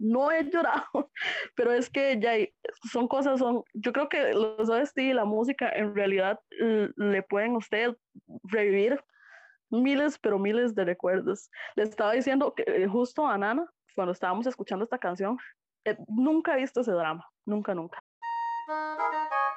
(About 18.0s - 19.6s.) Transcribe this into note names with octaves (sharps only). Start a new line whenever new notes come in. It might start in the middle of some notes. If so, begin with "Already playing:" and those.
A#5
D#4
E4 G#4 A#4
D#4 A#5
C#5 D#5 G#5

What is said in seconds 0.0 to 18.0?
No he llorado, pero es que ya son cosas, son, yo creo que los OST y la música en realidad le pueden a usted revivir miles, pero miles de recuerdos. Le estaba diciendo que eh, justo a Nana, cuando estábamos escuchando esta canción, eh, nunca he visto ese drama, nunca, nunca.